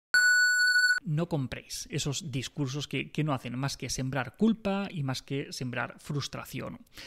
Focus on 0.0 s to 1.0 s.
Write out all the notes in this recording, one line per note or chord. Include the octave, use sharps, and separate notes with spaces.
F#6